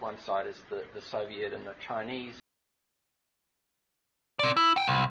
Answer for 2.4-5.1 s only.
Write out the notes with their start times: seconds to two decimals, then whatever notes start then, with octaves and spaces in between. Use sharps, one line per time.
4.39 C4 D5
4.57 E4
4.76 F#5 G5
4.88 C2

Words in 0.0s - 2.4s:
one side is the, the Soviet and the Chinese